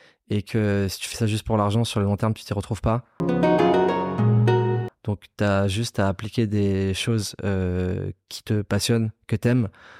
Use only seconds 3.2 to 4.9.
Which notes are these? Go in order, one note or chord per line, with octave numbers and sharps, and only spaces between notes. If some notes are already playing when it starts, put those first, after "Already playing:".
Already playing: D#2 C#3 F3
B3
D#4 F#4
F#2 C#3 F#3 F4 G#4
F#4 A#4
A#4 C#5
A#2 G#3
F#4 A#4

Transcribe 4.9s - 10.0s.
Donc, tu as juste à appliquer des choses qui te passionnent, que t'aimes.